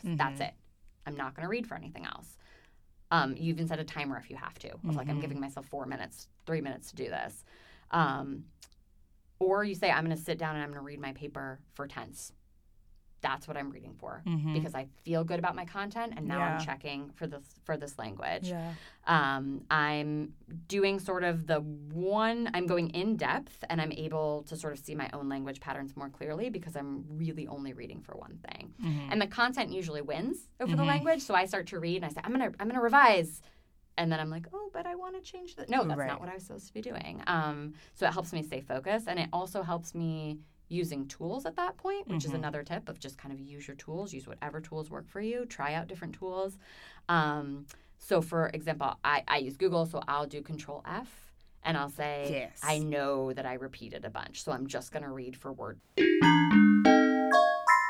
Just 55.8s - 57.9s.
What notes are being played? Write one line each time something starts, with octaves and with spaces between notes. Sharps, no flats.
D#4 F4 G4
E3 C#4 D4 A#5 G#6 F#7
G#3 D4
C4 D#4 A4 D#5 G5
D#5 F5 C#6 G#6
B5 C6 E6 A6 A#6 C7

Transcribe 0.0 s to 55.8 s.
That's it. I'm not going to read for anything else. Um, you even set a timer if you have to. Of like, I'm giving myself four minutes, three minutes to do this. Um, or you say, I'm going to sit down and I'm going to read my paper for tense. That's what I'm reading for because I feel good about my content, and now Yeah. I'm checking for this for this language. Yeah. Um, I'm doing sort of the one, I'm going in depth and I'm able to sort of see my own language patterns more clearly because I'm really only reading for one thing. And the content usually wins over the language. So I start to read and I say, I'm going to, I'm going to revise. And then I'm like, oh, but I want to change that. No, that's Right. not what I was supposed to be doing. Um, so it helps me stay focused. And it also helps me using tools at that point, which is another tip of just kind of use your tools, use whatever tools work for you, try out different tools. Um, so, for example, I, I use Google, so I'll do Control F and I'll say, Yes. I know that I repeated a bunch, so I'm just going to read for word